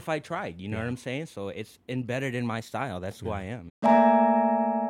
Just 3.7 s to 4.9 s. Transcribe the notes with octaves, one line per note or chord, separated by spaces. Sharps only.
A3 A#3 D5 E5 G#5 A#5